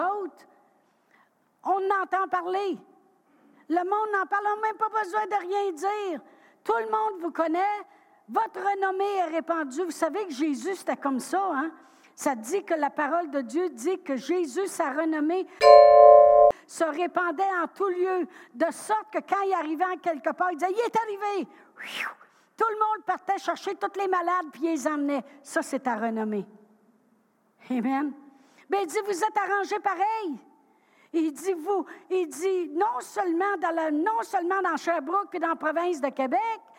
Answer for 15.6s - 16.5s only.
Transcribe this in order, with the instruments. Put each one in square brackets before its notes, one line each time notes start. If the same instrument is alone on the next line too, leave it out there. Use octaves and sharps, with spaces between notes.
[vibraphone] A4 C#5 D5 F5 C6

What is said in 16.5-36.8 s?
se répandait en tout lieu, de sorte que quand il arrivait en quelque part, il disait, il est arrivé. Tout le monde partait chercher toutes les malades, puis il les emmenait. Ça, c'est ta renommée. Amen. Mais il dit, vous êtes arrangés pareil. Il dit, vous, il dit, non seulement dans, non seulement dans Sherbrooke, puis dans la province de Québec,